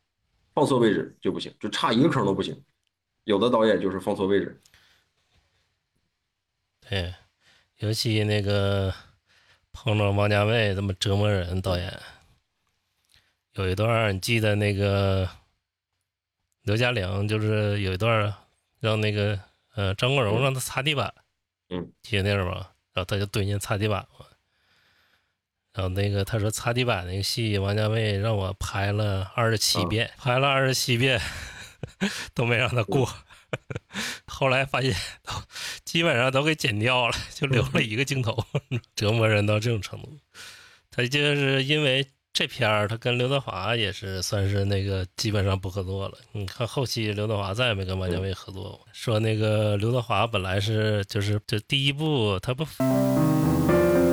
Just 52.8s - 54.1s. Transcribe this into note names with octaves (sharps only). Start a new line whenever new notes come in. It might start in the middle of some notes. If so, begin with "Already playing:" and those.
Already playing: C3 E5
G3
D#3
E2
F3 D5
C4